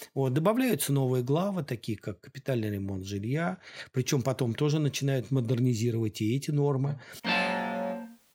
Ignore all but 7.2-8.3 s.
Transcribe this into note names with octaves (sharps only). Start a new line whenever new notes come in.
F#2 G#3 A#3 F4 C5 A5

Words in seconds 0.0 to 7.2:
Вот. Добавляются новые главы, такие как капитальный ремонт жилья, причем потом тоже начинают модернизировать и эти нормы.